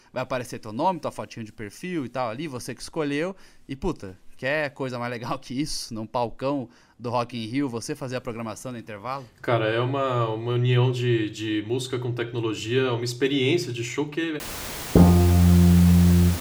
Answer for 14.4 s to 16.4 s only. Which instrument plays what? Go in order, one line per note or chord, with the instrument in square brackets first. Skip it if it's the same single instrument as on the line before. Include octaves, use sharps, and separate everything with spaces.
[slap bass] F2 F3